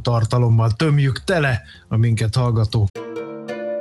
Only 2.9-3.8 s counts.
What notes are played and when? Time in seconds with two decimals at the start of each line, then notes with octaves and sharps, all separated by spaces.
2.95 A#3 E4
3.16 D2 A#4
3.48 D4 F4 B4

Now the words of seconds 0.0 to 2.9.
tartalommal tömjük tele a minket hallgató